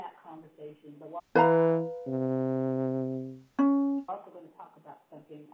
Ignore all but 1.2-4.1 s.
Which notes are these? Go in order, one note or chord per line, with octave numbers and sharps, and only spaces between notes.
E3 B4 F5 A#5
C3
C#4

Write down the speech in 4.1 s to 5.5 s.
also going to talk about something